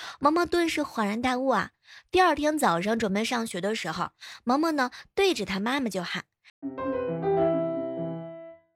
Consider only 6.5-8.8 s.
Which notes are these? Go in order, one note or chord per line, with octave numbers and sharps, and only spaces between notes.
C3
C5
C3
B4
E3
G4
E3
E4
C3
C3
E3